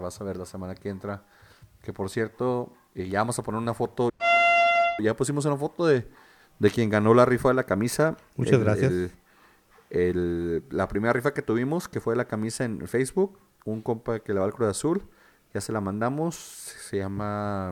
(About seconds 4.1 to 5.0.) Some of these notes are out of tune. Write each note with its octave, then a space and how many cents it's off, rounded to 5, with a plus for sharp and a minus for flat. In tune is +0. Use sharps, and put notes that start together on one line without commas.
F5 -25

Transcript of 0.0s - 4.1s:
Vas a ver la semana que entra. Que por cierto, eh, ya vamos a poner una foto.